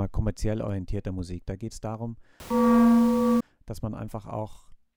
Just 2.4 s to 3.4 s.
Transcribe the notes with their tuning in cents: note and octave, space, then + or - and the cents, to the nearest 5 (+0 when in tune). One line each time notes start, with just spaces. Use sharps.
A#3 +0 B4 +0 D6 -40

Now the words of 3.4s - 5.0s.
dass man einfach auch